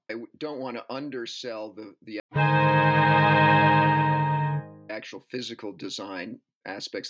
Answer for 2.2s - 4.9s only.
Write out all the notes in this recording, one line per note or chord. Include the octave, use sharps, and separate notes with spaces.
G#2 D3 D#3 C5 D#5 G#5 A#5